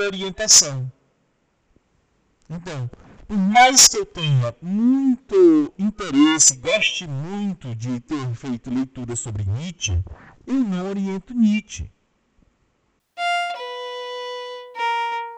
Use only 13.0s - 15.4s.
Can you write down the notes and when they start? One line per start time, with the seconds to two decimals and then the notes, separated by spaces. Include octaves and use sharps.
13.17 F5
13.57 B4
14.76 A#4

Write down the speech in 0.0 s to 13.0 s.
orientação. Então, por mais que eu tenha muito interesse, goste muito de ter feito leitura sobre Nietzsche, eu não oriento Nietzsche.